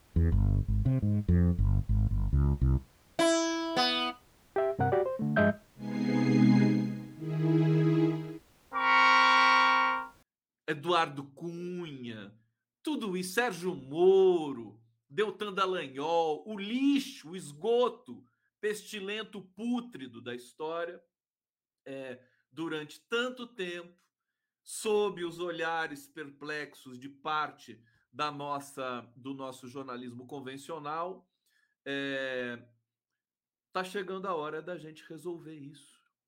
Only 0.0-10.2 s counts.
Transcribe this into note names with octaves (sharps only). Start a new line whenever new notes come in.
E2
G1
G#1
C3
G#2
F2
G1
G#1
G1
C#2
C2
E4
B3
G4 E5
G2 C3 A#4 F#5
F#4 G4 D5
C5
D3 A3
G2 F3 G#3 D#5 E5 G6
C3 G#3 B3 D#4 G#5 C7
D#3 E4 G#4
C4 A#4 B5 C#6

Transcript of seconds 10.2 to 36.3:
Eduardo Cunha, tudo isso, Sérgio Moro, Deltan Dallagnol, o lixo, o esgoto pestilento, pútrido da história, é, durante tanto tempo, sob os olhares perplexos de parte da nossa do nosso jornalismo convencional, é, tá chegando a hora da gente resolver isso.